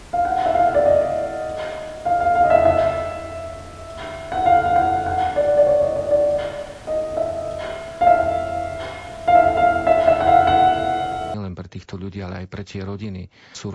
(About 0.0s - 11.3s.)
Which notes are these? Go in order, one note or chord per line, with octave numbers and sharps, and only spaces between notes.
F5
F#5
E5
F5
D5
D#5
F5
F5
F5
D#5
E5
E5
F#5
F5
F5
F#5
F#5
D5
D5
C#5
D#5
D5
D5
D#5
E5
F5
E5
F5
E5
F5
F5
E5
E5
F#5
F5
F#5